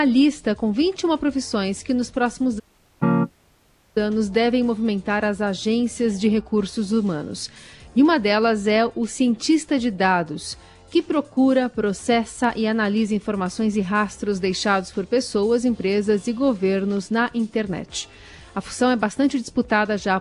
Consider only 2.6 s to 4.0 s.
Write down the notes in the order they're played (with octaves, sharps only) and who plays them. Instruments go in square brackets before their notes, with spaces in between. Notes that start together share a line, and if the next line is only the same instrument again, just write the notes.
[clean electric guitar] C#3 F3 A#3 C#4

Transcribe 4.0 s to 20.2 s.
anos devem movimentar as agências de recursos humanos. E uma delas é o cientista de dados que procura, processa e analisa informações e rastros deixados por pessoas, empresas e governos na internet. A função é bastante disputada já